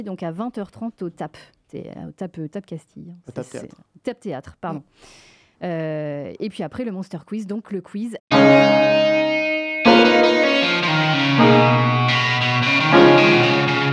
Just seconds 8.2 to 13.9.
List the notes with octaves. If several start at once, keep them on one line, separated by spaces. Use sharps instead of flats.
C#3 G#3 C#4 D#4 G#4
A#3 C#4 F4 B4
D#4
D#4
C#4
F3
F3
D#3
C#3
B2 A#3 D#4 G#4
C#3
B2
B2
B2
C#3
D#3
C#3 F3 G#3 C#4 F4
D#3
B2
C#3
C#3